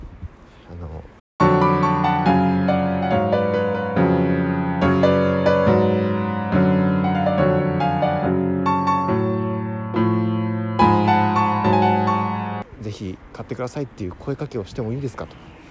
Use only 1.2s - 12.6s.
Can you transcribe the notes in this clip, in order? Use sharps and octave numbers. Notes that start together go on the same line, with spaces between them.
F2 D3 F#3 A5 C#6
B5 D6
A5 C#6
F#5 A5
F#2 C#3 F#3 F5 G#5
D5 F#5
F#5
G#2 F#3 C#5 F5
B4 D5
B4
B4
F2 C#3 F#3
F#2 C#3 F#3 C#5
B4 D5
B4 D5
G#2 F#3
F#2 D3 F#3
F#5
F5
D5
F2 D3 F#3 C#5
C#5
F5 G#5
D5 F#5
F#2 C#3 F#3
A5 C#6
A5 C#6
A2 F#3
A2 F3
G#2 F3 G#5 B5
F#5 A5
A5 C#6
G#2 F#3 A5
G#5
F#5 A5
A5 C#6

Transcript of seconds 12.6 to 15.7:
ぜひ買ってくださいっていう声かけをしてもいいですかと。